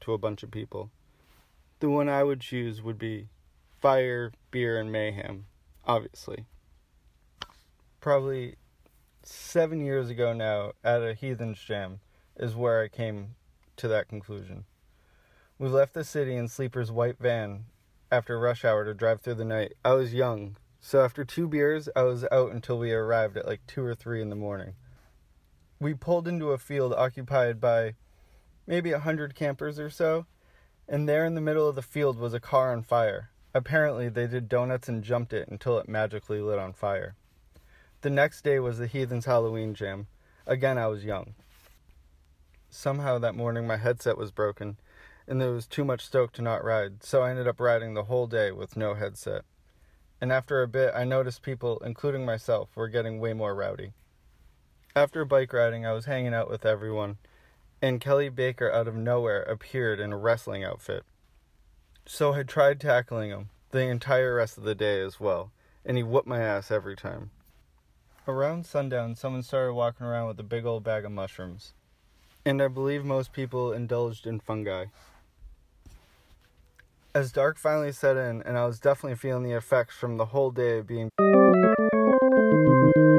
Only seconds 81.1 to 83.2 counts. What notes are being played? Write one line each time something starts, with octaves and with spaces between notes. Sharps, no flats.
G3 D#5
C4 D5
F#3
E5
A3 C#5
D5
A3
A3 C#5
C4
C5
C4
C5
A3
D#3
C3
D#3
D#3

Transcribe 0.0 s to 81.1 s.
to a bunch of people. The one I would choose would be Fire, Beer, and Mayhem, obviously. Probably seven years ago now, at a Heathens Jam, is where I came to that conclusion. We left the city in Leeper's white van after rush hour to drive through the night. I was young, so after two beers, I was out until we arrived at like 2 or 3 in the morning. We pulled into a field occupied by maybe a hundred campers or so, and there in the middle of the field was a car on fire. Apparently, they did donuts and jumped it until it magically lit on fire. The next day was the Heathens Halloween Jam. Again, I was young. Somehow that morning my headset was broken, and there was too much stoke to not ride, so I ended up riding the whole day with no headset. And after a bit, I noticed people, including myself, were getting way more rowdy. After bike riding, I was hanging out with everyone, and Kelly Baker out of nowhere appeared in a wrestling outfit. So I tried tackling him the entire rest of the day as well, and he whooped my ass every time. Around sundown, someone started walking around with a big old bag of mushrooms, and I believe most people indulged in fungi. As dark finally set in, and I was definitely feeling the effects from the whole day of being